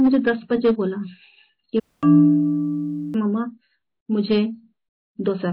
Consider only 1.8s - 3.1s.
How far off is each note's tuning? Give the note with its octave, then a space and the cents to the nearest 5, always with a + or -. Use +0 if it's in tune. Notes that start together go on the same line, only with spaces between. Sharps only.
E3 +0 D4 +0